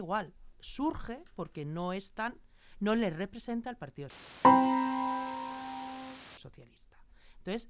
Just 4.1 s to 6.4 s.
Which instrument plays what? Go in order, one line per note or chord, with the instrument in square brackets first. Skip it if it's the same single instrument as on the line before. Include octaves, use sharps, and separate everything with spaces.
[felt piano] C4 A#5 B5